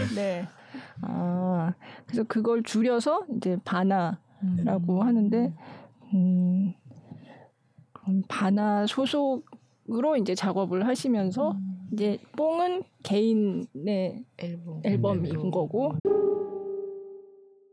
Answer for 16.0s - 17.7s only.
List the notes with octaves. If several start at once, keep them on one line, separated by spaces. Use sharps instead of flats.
G4 G#4